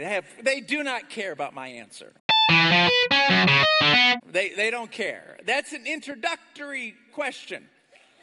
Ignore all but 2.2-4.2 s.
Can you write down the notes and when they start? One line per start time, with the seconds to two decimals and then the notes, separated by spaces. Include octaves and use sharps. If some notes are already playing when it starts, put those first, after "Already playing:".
2.31 A5
2.50 E3
2.72 F3
2.87 B4
3.11 C#4
3.30 F#2
3.48 C#3
3.63 D#5
3.81 D3
3.93 B3